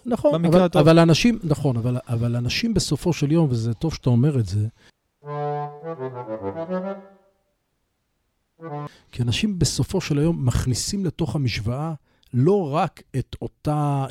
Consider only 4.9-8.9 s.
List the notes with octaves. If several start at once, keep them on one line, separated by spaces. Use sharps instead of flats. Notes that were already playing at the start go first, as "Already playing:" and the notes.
D3
E3
C3
B2
A2
G2
E3
F#3
G3
E3
D3